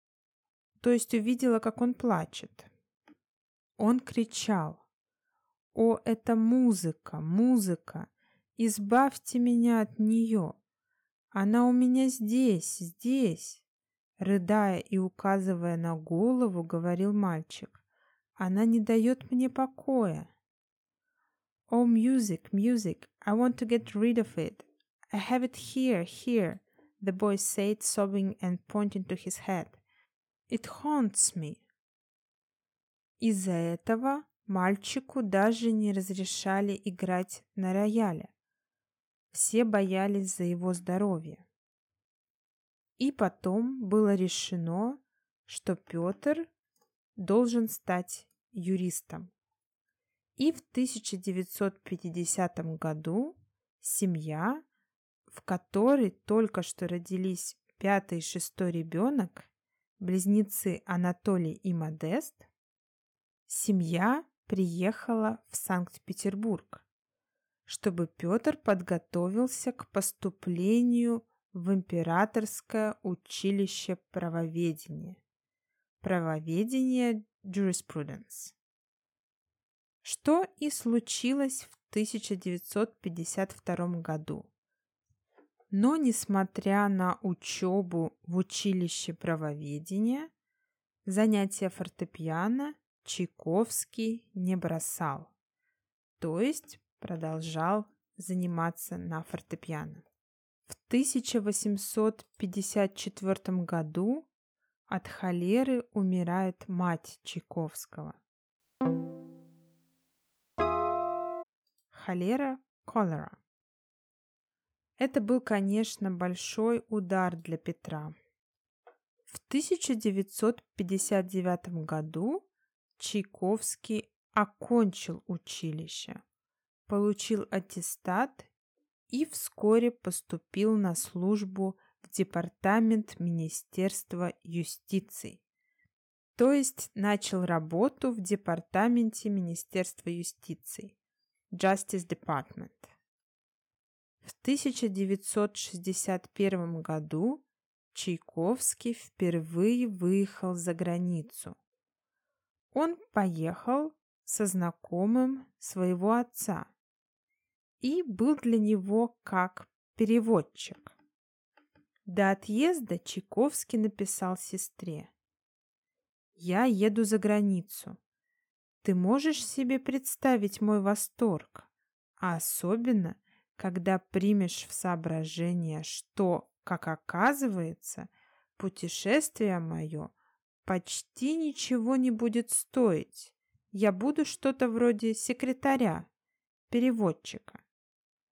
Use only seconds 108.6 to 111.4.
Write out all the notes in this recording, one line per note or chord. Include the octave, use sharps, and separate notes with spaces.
E3 C4
E2 F4 G#4 E5 D#6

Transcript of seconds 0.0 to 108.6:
то есть увидела, как он плачет. Он кричал, «О, это музыка, музыка! Избавьте меня от нее! Она у меня здесь, здесь!» Рыдая и указывая на голову, говорил мальчик, «Она не дает мне покоя!» Oh, music, music, I want to get rid of it. I have it here, here, the boy said, sobbing and pointing to his head. It haunts me. Из-за этого мальчику даже не разрешали играть на рояле. Все боялись за его здоровье. И потом было решено, что Петр должен стать юристом. И в 1950 году семья, в которой только что родились пятый и шестой ребенок, близнецы Анатолий и Модест, семья приехала в Санкт-Петербург, чтобы Петр подготовился к поступлению в Императорское училище правоведения. Правоведение jurisprudence. Что и случилось в 1952 году. Но, несмотря на учебу в училище правоведения, занятия фортепиано Чайковский не бросал, то есть продолжал заниматься на фортепиано. В 1854 году от холеры умирает мать Чайковского.